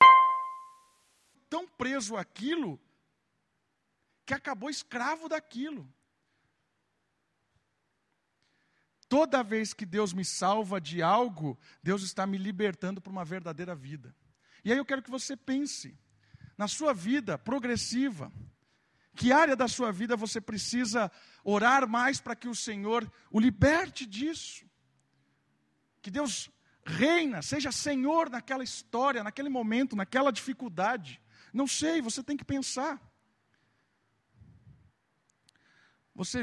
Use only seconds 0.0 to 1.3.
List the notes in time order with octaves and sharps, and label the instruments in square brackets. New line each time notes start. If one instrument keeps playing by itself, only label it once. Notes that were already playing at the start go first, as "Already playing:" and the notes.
[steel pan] C6